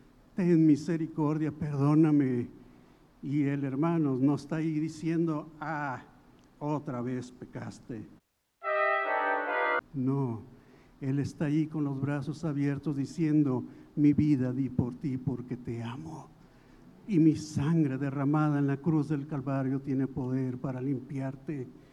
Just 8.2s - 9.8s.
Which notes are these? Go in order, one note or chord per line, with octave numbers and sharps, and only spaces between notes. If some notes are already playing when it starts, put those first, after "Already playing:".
G4 D#5 E5
D4 D#4 G4 A4 B4 C#5
D4 D#4 F4 G4 B4 F5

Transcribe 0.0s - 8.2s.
ten misericordia, perdóname. Y el hermano no está ahí diciendo, ah, otra vez pecaste.